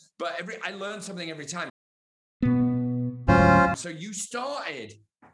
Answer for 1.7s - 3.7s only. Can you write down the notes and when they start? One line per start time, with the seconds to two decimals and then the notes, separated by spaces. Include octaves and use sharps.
2.42 B2 B3
3.28 D2 G#2 F#3 C#4 F4 C5